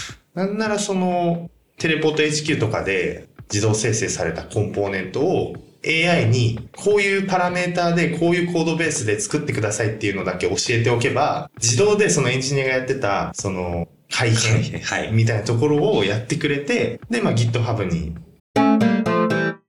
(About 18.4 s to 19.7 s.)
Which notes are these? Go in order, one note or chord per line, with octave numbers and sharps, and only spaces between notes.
A3 C#4
G3 A#3
F3 A3
E3 G3